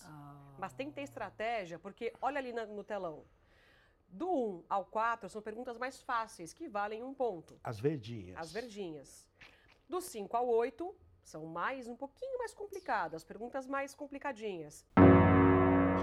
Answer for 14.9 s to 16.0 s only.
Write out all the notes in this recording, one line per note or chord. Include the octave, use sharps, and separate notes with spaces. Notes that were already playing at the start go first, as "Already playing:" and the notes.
A1 F#2